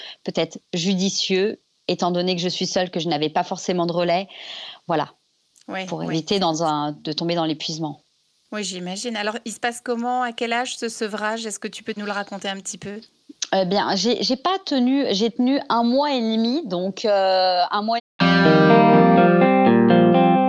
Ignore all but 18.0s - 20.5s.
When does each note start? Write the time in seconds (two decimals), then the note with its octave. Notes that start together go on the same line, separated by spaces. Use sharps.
18.21 F2 G3
18.45 D#3
18.70 A#3
18.93 F2
19.18 F3
19.41 C4
19.66 A#2
19.90 F3
20.14 C4